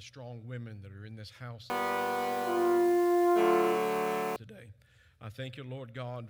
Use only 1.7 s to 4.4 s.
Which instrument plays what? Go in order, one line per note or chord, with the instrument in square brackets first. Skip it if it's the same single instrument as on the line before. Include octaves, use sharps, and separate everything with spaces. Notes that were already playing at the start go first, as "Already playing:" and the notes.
Already playing: [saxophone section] A#2 G3 B3
[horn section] F4
[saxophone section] D3 F#3 A3